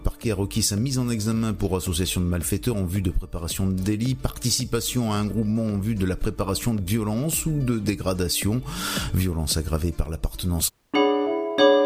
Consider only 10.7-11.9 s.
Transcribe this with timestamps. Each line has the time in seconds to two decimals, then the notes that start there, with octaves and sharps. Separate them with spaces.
10.94 D4 G#4 C#5 F#5 B5 D6
11.26 E4
11.58 D4 G#4 C#5 F#5 B5 D6